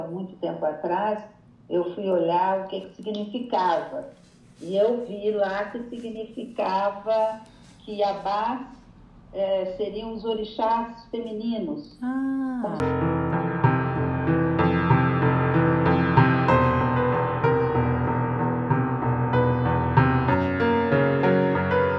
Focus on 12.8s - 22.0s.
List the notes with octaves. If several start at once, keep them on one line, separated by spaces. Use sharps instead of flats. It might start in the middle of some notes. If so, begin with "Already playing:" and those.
Already playing: F1 A#4
E3
F2
C3
F1
E3
F2
C3
F1
E3
F2
C3
E1 C5
E1
B4
E2
C3 A#4
E1
E1
E2
C3
E1
E1 B4
E2
C3
F#2
A#3
C#3
F#3 A#4
F#2
B4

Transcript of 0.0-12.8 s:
há muito tempo atrás, eu fui olhar o que, que significava. E eu vi lá que significava que Iabás é, seriam os orixás femininos, ah. como